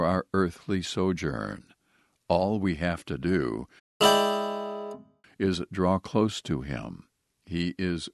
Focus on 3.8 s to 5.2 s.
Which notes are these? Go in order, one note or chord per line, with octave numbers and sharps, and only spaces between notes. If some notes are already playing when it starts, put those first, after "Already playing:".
G#3 E4 D5 G5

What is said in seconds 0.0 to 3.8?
our earthly sojourn. All we have to do